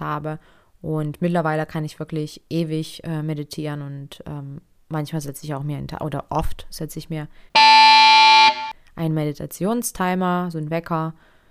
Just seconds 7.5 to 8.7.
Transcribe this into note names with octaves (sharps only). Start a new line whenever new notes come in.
D#5 A5